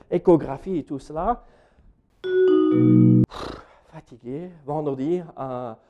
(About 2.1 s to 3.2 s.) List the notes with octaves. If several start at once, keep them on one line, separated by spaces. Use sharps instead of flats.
F#4
D#4
B2 F#3 A#3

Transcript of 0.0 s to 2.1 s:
Échographie et tout cela.